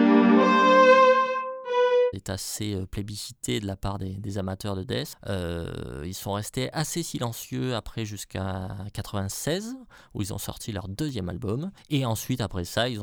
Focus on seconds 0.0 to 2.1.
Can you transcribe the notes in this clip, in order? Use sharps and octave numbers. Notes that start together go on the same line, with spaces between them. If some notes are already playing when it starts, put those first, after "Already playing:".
Already playing: G3 A#3 D4
C5
B4